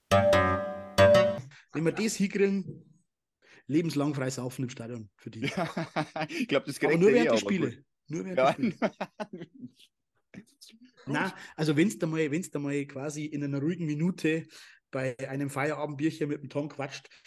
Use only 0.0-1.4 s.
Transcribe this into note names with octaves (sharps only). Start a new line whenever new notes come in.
G2
F#2
G2
F#3